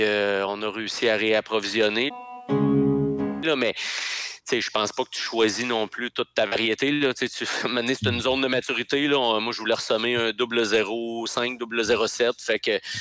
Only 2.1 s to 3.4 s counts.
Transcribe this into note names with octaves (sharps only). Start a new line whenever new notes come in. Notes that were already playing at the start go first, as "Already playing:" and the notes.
Already playing: B3
D2 C#3 G#3 C#4 G#4
C#2 C#3 G#3 B3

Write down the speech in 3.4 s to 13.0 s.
Là, mais je pense pas que tu choisis non plus toute ta variété. Là, tu c'est une zone de maturité. Là, moi, je voulais ressommer un double 0,5, double 0,7. Fait que